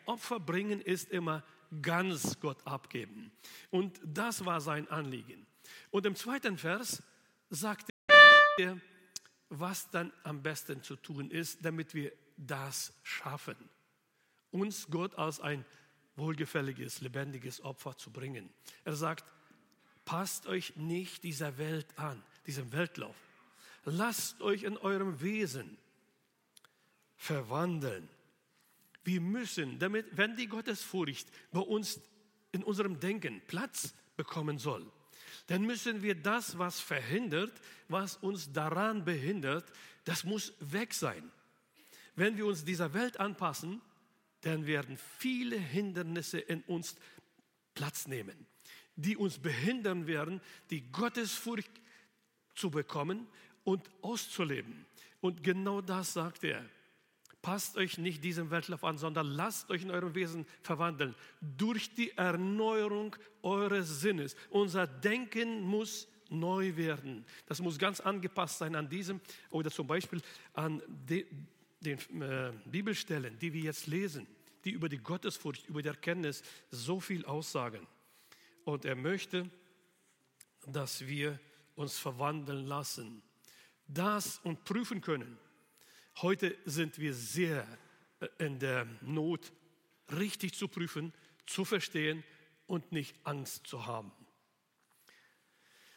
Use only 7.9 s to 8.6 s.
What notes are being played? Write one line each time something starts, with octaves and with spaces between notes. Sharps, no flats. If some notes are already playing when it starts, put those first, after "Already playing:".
D5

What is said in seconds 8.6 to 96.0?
er, was dann am besten zu tun ist, damit wir das schaffen. Uns Gott als ein wohlgefälliges, lebendiges Opfer zu bringen. Er sagt, passt euch nicht dieser Welt an, diesem Weltlauf. Lasst euch in eurem Wesen verwandeln. Wir müssen, damit, wenn die Gottesfurcht bei uns in unserem Denken Platz bekommen soll, dann müssen wir das, was verhindert, was uns daran behindert, das muss weg sein. Wenn wir uns dieser Welt anpassen, dann werden viele Hindernisse in uns Platz nehmen, die uns behindern werden, die Gottesfurcht zu bekommen und auszuleben. Und genau das sagt er. Passt euch nicht diesem Weltlauf an, sondern lasst euch in eurem Wesen verwandeln durch die Erneuerung eures Sinnes. Unser Denken muss neu werden. Das muss ganz angepasst sein an diesem oder zum Beispiel an den äh, Bibelstellen, die wir jetzt lesen, die über die Gottesfurcht, über die Erkenntnis so viel aussagen. Und er möchte, dass wir uns verwandeln lassen, das und prüfen können. Heute sind wir sehr äh, in der Not, richtig zu prüfen, zu verstehen und nicht Angst zu haben.